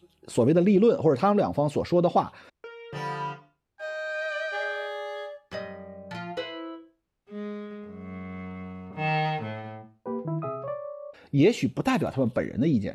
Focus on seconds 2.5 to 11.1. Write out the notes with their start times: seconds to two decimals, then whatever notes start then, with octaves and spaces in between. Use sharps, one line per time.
2.64 A#4
2.93 D3 F3 G3 B3
3.81 D#5 G5
4.53 G#4 D5
5.51 F#2 G3 D#5
6.11 F3 F4
6.37 E4 B4 C5
7.29 G#3
7.87 F#2
8.94 D#3
9.42 A2
10.06 A#3 G4 B4
10.25 D#3 E4
10.42 C3 G#4 E5 D#6
10.64 C#5 D5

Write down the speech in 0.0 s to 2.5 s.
所谓的立论，或者他们两方所说的话，